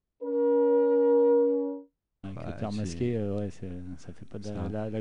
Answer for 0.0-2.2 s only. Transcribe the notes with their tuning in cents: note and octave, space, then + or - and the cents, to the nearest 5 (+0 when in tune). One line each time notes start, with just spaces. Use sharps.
C#4 +25 A#4 +35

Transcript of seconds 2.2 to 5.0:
Un ouais, cutter c'est masqué, euh, ouais, ça fait pas de la, un la- la